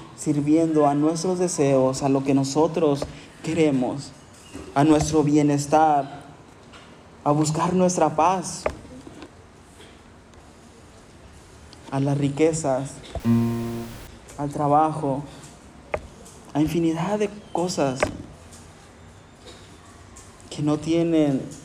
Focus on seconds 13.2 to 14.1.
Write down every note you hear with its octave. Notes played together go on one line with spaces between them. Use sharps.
A#2